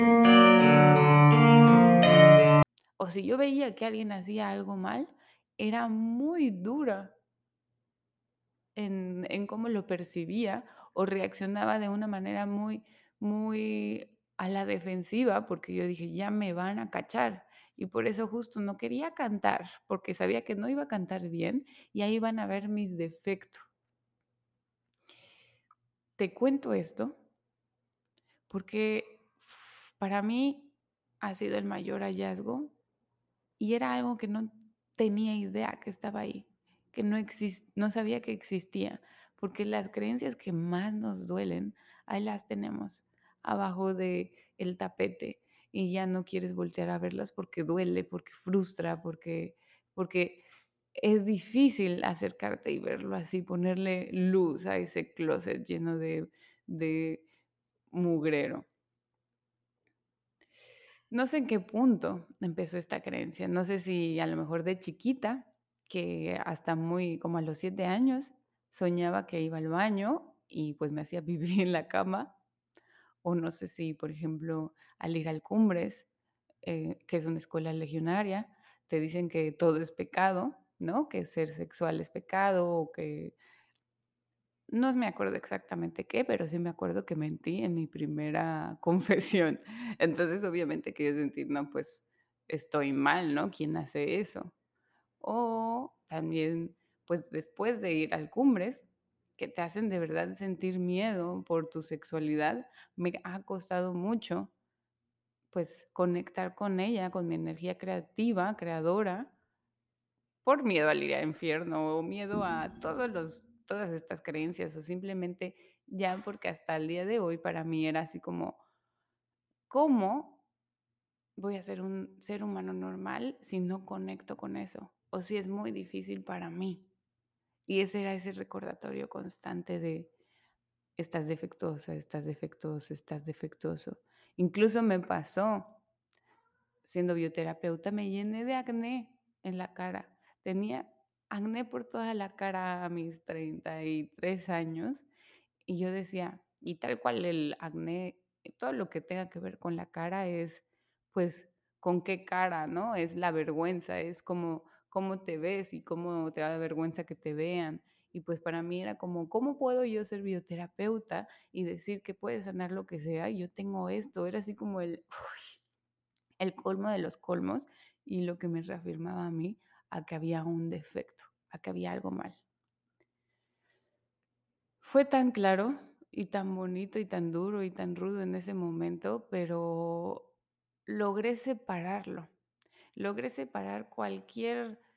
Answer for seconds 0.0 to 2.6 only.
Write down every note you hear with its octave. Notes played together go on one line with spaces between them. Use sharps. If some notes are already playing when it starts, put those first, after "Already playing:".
Already playing: A#3
F#3 D5
D3
D3
A#3
F3
D3 D#5
D3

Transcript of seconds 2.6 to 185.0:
o si yo veía que alguien hacía algo mal, era muy dura en cómo lo percibía, o reaccionaba de una manera muy muy a la defensiva, porque yo dije: "Ya me van a cachar". Y por eso justo no quería cantar, porque sabía que no iba a cantar bien, y ahí iban a ver mis defectos. Te cuento esto porque para mí ha sido el mayor hallazgo, y era algo que no tenía idea que estaba ahí, que no exis no sabía que existía, porque las creencias que más nos duelen, ahí las tenemos, abajo del tapete, y ya no quieres voltear a verlas porque duele, porque frustra, porque porque es difícil acercarte y verlo así, ponerle luz a ese clóset lleno de de mugrero. No sé en qué punto empezó esta creencia, no sé si a lo mejor de chiquita, que hasta muy como a los 7 años, soñaba que iba al baño y, pues, me hacía pipí en la cama, o no sé si, por ejemplo, al ir al Cumbres, eh, que es una escuela legionaria, te dicen que todo es pecado, ¿no? Que ser sexual es pecado, o que no me acuerdo exactamente qué, pero sí me acuerdo que mentí en mi primera confesión. Entonces, obviamente que yo sentí, no, pues, estoy mal, ¿no? ¿Quién hace eso? O también, pues, después de ir al Cumbres, que te hacen de verdad sentir miedo por tu sexualidad, me ha costado mucho, pues, conectar con ella, con mi energía creativa, creadora, por miedo al ir al infierno, o miedo a todos los todas estas creencias, o simplemente ya porque hasta el día de hoy para mí era así como, ¿cómo voy a ser un ser humano normal si no conecto con eso? O si es muy difícil para mí. Y ese era ese recordatorio constante de estás defectuosa, estás defectuoso, estás defectuoso. Incluso me pasó, siendo bioterapeuta, me llené de acné en la cara. Tenía acné por toda la cara a mis 33 años y yo decía, y tal cual el acné, todo lo que tenga que ver con la cara es, pues, con qué cara, ¿no? Es la vergüenza, es como cómo te ves y cómo te da vergüenza que te vean. Y pues para mí era como, ¿cómo puedo yo ser bioterapeuta y decir que puede sanar lo que sea? Y yo tengo esto, era así como el, el colmo de los colmos y lo que me reafirmaba a mí a que había un defecto, a que había algo mal. Fue tan claro y tan bonito y tan duro y tan rudo en ese momento, pero logré separarlo. Logré separar cualquier